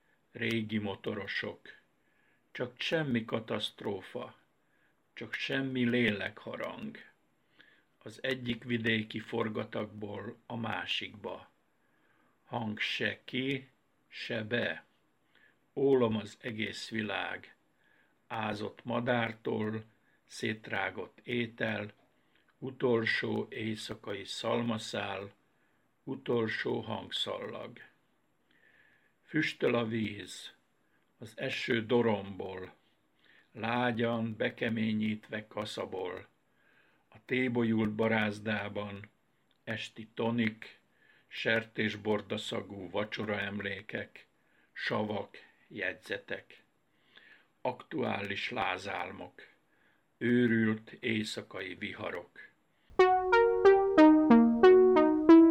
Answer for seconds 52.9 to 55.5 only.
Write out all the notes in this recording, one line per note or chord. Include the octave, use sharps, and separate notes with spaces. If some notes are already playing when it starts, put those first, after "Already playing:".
F#4
A#4
G4
D#4
A#3
F#4
D#4
E4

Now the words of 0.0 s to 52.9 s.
régi motorosok, csak semmi katasztrófa, csak semmi lélekharang. Az egyik vidéki forgatagból a másikba. Hang se ki, se be. Ólom az egész világ. Ázott madártól, szétrágott étel, utolsó éjszakai szalmaszál, utolsó hangszallag. Füstöl a víz, az eső doromból, lágyan bekeményítve kaszabol, a tébolyult barázdában esti tonik, sertésbordaszagú vacsora emlékek, savak, jegyzetek, aktuális lázálmok, őrült éjszakai viharok.